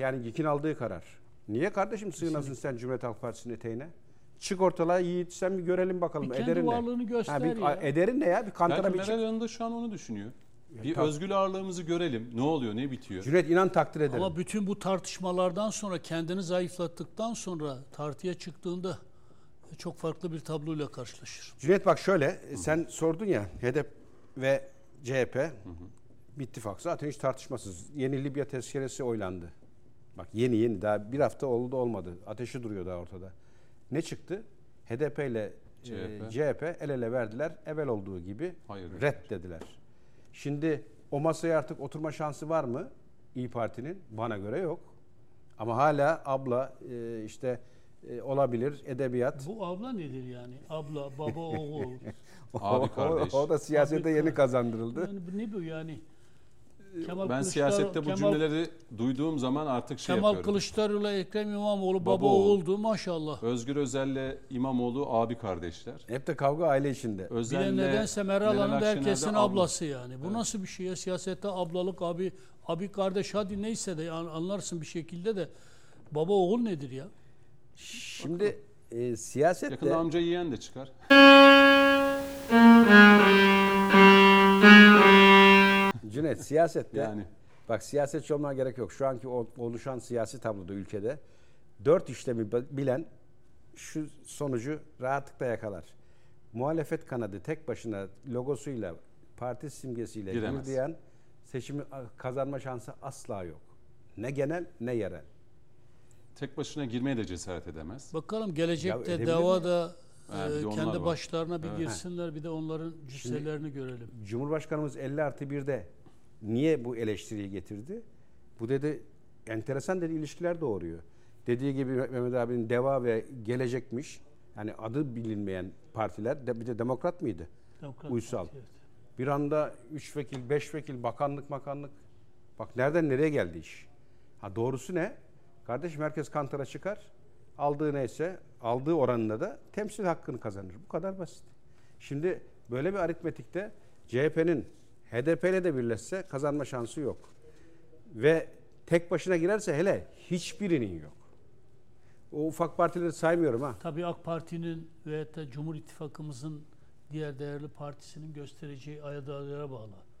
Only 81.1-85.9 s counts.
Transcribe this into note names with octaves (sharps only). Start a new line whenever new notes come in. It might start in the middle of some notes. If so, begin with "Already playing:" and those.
Already playing: C#4
A#3
G#3
G3
G3
G#3
G3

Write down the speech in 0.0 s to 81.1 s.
Yani GİK'in aldığı karar. Niye kardeşim sığınasın sen Cumhuriyet Halk Partisi'nin eteğine? Çık ortalığa Yiğit sen bir görelim bakalım. Bir kendi ederin varlığını ne? göster bir, ya. Ederin ne ya? Bir kantara Belki bir Meral çık. Hanım şu an onu düşünüyor. Bir tabii. özgür ağırlığımızı görelim. Ne oluyor, ne bitiyor? Cüneyt inan takdir ederim. Ama bütün bu tartışmalardan sonra kendini zayıflattıktan sonra tartıya çıktığında çok farklı bir tabloyla karşılaşır. Cüneyt bak şöyle e, sen sordun ya HDP ve CHP bir ittifak zaten hiç tartışmasız. Yeni Libya tezkeresi oylandı. Bak yeni yeni daha bir hafta oldu olmadı. Ateşi duruyor daha ortada. Ne çıktı? HDP ile CHP, CHP. CHP el ele verdiler. Evvel olduğu gibi Hayır red dediler. Şimdi o masaya artık oturma şansı var mı İyi Parti'nin? Bana göre yok. Ama hala abla e, işte e, olabilir edebiyat. Bu abla nedir yani? Abla, baba, oğul. Abi kardeş. O, o da siyasete Abi yeni kardeş. kazandırıldı. Yani bu ne bu yani? Kemal Ben siyasette bu Kemal- cümleleri duyduğum zaman artık şey Kemal yapıyorum. Kılıçdaroğlu, Ekrem İmamoğlu baba, Baba oğul. oğuldu maşallah. Özgür Özel'le İmamoğlu abi kardeşler. Hep de kavga aile içinde. Bir Özel'le de nedense Meral Hanım da herkesin abla. ablası yani. Bu nasıl bir şey ya? Siyasette ablalık abi, abi kardeş hadi neyse de yani anlarsın bir şekilde de baba oğul nedir ya? Şimdi e, siyasette Yakında amca yiyen de çıkar.